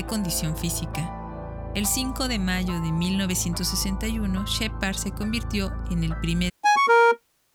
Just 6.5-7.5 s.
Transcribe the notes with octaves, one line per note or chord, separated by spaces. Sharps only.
G#5
C#6
A#4